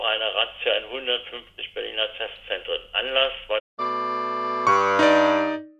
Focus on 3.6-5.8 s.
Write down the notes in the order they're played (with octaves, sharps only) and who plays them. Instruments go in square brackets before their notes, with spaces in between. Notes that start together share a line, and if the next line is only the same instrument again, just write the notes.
[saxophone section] B2 A3 D5
[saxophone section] G2 [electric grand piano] C#6
[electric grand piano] D#4 D5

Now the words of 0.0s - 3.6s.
eine Razzia in 150 Berliner Testzentren. Anlass war